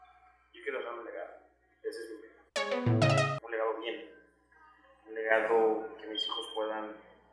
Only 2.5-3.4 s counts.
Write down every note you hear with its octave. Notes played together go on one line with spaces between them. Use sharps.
G#3 C#5
B3
A2
C#3 D#5
E5
D#5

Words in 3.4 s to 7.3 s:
Un legado bien. Un legado que mis hijos puedan